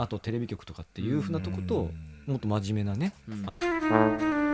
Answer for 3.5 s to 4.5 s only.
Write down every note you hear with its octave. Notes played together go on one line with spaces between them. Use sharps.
F4
E4
D#4
A2
D#4
D4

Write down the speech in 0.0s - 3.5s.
あとテレビ局とかっていうふうなとこともっと真面目なね、うん。